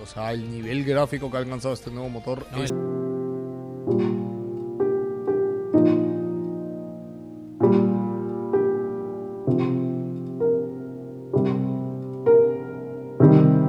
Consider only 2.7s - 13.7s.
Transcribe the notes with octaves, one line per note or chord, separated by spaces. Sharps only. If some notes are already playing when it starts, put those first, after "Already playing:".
Already playing: C3 F3 G4
A#2 G3
G4
G4
A#2 F3 D#4
A#2 G3
G4
C3 F3
A#4
C3 G3
A#4
C3 D#3 G3